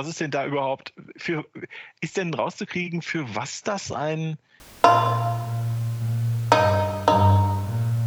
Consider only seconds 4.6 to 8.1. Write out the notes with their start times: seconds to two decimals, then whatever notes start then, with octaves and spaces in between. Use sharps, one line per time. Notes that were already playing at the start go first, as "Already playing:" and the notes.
4.84 A#2 F4
5.40 A#2
5.96 A#2
6.51 G2 D#4
7.07 G2 D#4
7.63 A#2